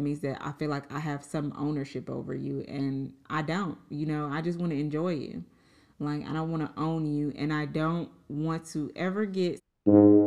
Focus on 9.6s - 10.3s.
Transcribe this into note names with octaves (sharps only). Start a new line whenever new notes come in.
G#2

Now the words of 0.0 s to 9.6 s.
means that I feel like I have some ownership over you, and I don't. You know, I just want to enjoy you. Like I don't want to own you, and I don't want to ever get